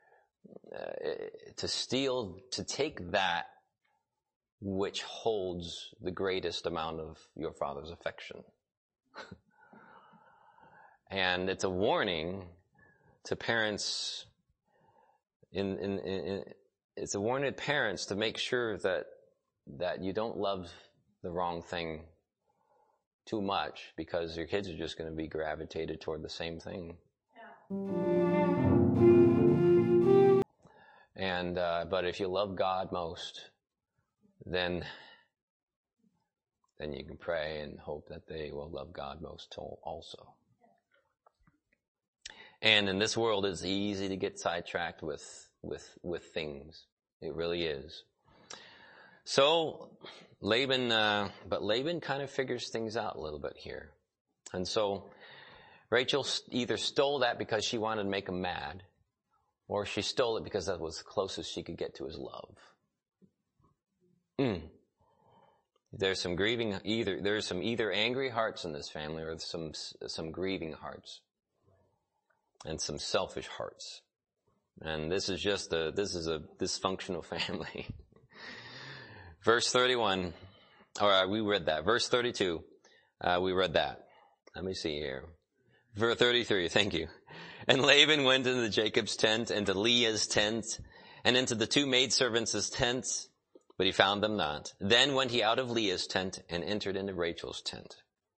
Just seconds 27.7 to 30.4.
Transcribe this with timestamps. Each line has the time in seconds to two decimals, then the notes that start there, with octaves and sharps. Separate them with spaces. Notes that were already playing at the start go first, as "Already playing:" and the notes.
Already playing: G3
27.90 F3 D4
28.03 F3
28.16 F3
28.30 G3
28.43 F3
28.57 C3
28.63 G2
28.70 A#2
28.84 A#2
28.96 A#2 F4
29.10 C3
29.23 A#2
29.37 D3
29.50 F3 F4
29.77 A#2
30.03 C3 G4